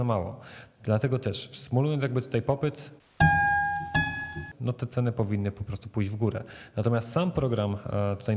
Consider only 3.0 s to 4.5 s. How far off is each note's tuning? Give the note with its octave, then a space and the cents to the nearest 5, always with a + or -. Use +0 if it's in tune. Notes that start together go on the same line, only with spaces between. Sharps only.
G#5 -35
G#5 +30